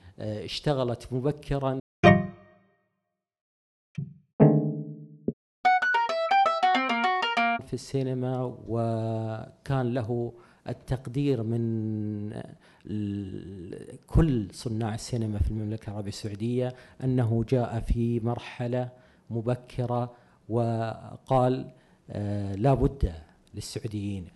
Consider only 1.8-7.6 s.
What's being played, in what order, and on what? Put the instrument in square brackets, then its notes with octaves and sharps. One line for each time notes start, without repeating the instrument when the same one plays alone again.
[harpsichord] F4 G4 D#5 A#5 C#6
[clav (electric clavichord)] D3 D#3 G#3 A3 C4
[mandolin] F#5
F#6
A#4
E5
G5
E5
F#4
C4
A#3
F#4
A#4
A#3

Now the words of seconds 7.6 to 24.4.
في السينما وكان له التقدير من كل صناع السينما في المملكة العربية السعودية أنه جاء في مرحلة مبكرة وقال آه، لا بد للسعوديين